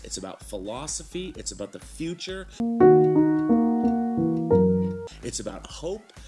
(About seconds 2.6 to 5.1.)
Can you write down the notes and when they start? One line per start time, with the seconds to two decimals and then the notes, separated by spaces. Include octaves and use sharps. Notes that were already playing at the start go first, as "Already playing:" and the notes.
Already playing: A#3
2.80 D#3 F#4
3.15 D#4
3.49 A#3
3.83 A#3
4.17 E3
4.51 F#2 A#4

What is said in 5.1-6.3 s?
It's about hope.